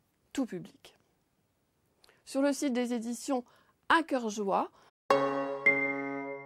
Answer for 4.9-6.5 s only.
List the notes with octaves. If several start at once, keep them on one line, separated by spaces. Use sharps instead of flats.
C#3 C#5
C#3 C7